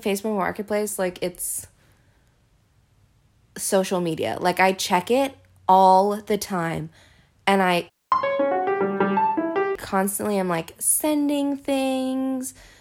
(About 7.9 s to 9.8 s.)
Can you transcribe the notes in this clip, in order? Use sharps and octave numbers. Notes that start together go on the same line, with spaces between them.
C6
C#5
C#4
F#4
G4
G3
G3
A5
E4
G4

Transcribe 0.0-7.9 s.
Facebook Marketplace like it's social media. Like I check it all the time and I